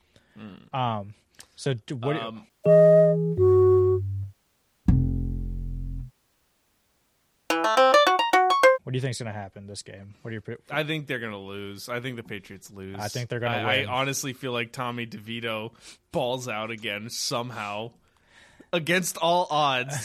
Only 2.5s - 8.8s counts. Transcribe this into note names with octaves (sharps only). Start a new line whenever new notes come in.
E3 G#4 D#5
G2 F#4
F1 C3
E3
A3
C4
D5
F#4
A#5
F#4
C#6
C5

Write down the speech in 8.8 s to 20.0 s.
what do you think is going to happen this game? What do you? pre- I think they're gonna lose. I think the Patriots lose. I think they're gonna win. I honestly feel like Tommy DeVito balls out again somehow. Against all odds,